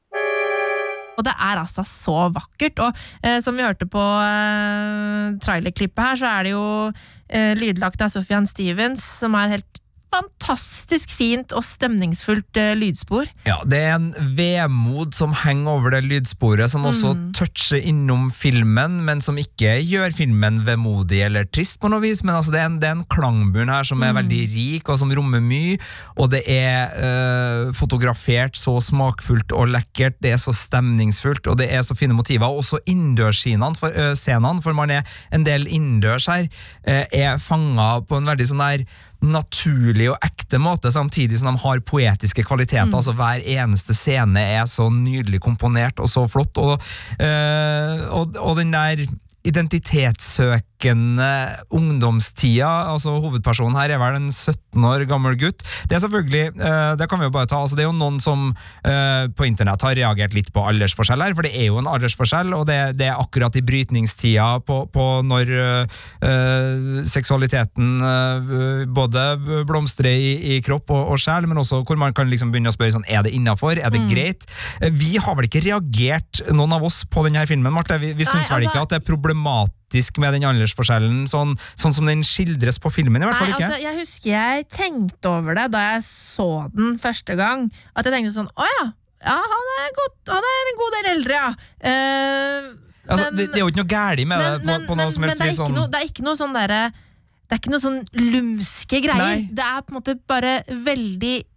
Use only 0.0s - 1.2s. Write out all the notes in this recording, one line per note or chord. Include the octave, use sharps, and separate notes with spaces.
G4 G#4 C#5 D5 E5 G5